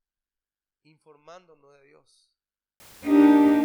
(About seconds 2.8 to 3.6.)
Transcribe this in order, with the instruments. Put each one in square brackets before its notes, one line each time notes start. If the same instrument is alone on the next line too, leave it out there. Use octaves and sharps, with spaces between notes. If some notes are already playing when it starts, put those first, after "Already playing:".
[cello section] A#3 D#4 G4 [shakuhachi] D4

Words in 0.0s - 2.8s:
informándonos de Dios.